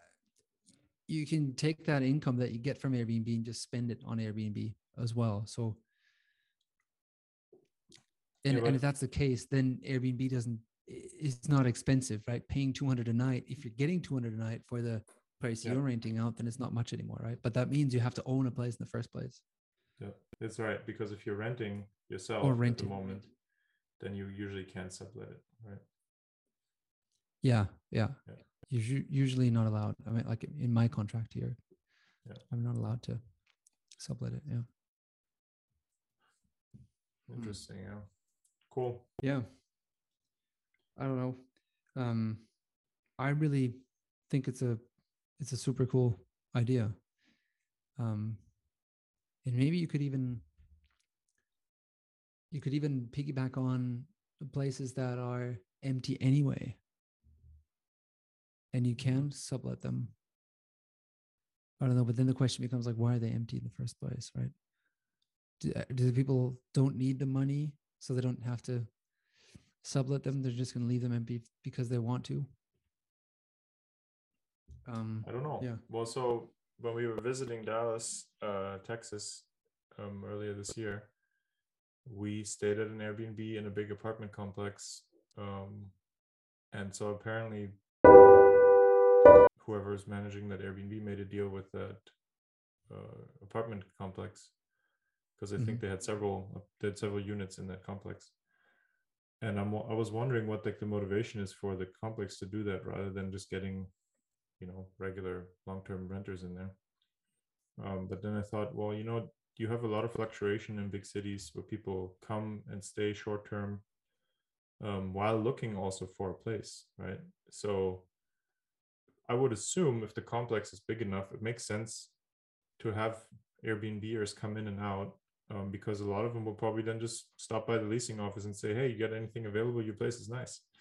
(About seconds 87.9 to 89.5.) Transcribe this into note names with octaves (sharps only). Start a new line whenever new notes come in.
G4 B4
B4 D5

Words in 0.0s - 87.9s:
you can take that income that you get from Airbnb and just spend it on Airbnb as well. So and, Yeah, and if that's the case, then Airbnb doesn't it's not expensive, right? Paying 200 a night, if you're getting 200 a night for the price Yeah. you're renting out, then it's not much anymore, right? But that means you have to own a place in the first place. Yeah, that's right. Because if you're renting yourself Or at the moment, then you usually can't sublet it, right? Yeah, yeah. Yeah. You're usually not allowed. I mean, like in my contract here, Yeah. I'm not allowed to sublet it. Yeah. Hmm. Interesting. Yeah. Cool. Yeah. I don't know. Um, I really think it's a it's a super cool idea. Um, and maybe you could even you could even piggyback on places that are empty anyway, and you can sublet them. I don't know, but then the question becomes like, why are they empty in the first place, right? Do, uh, do the people don't need the money, so they don't have to sublet them? They're just going to leave them empty because they want to. Um, I don't know. Yeah. Well, so when we were visiting Dallas, uh, Texas, um, earlier this year, we stayed at an Airbnb in a big apartment complex. Um, and so apparently,